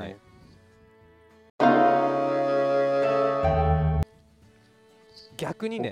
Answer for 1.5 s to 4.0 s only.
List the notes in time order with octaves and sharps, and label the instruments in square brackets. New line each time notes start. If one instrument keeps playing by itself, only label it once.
[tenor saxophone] C#3 [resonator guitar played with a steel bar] A3 D#4 F4 [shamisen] B3 F5
[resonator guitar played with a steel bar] A3 E5
[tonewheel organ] D#2 [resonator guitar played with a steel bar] A3 G5